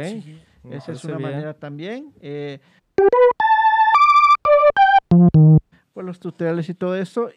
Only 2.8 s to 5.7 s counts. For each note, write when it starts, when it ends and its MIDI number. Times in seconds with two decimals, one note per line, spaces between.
2.98 3.08 67
3.13 3.31 71
3.40 3.94 81
3.94 4.35 86
4.45 4.70 74
4.77 4.98 79
5.11 5.28 53
5.34 5.57 51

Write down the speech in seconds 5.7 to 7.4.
por los tutoriales y todo eso.